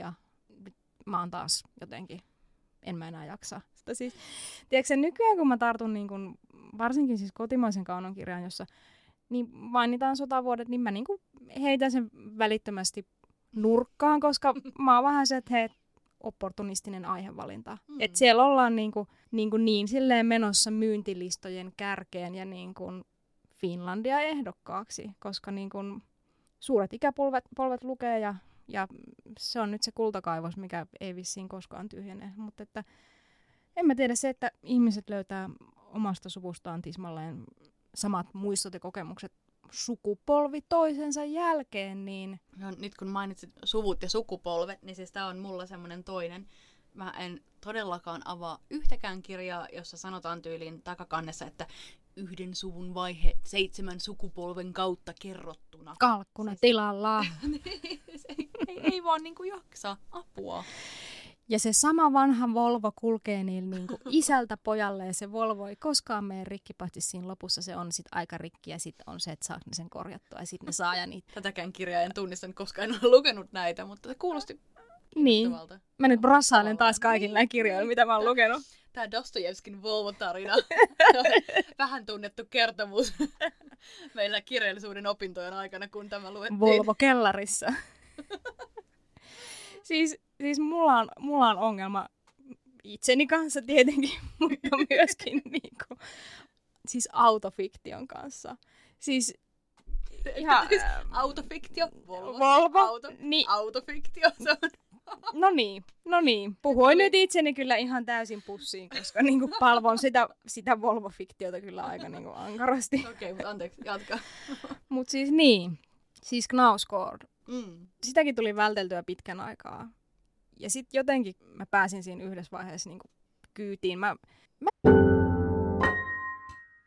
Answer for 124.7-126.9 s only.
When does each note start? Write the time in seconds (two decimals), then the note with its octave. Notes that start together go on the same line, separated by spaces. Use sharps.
124.84 G1 F2 G4 A4 F#6
125.81 C6 A#6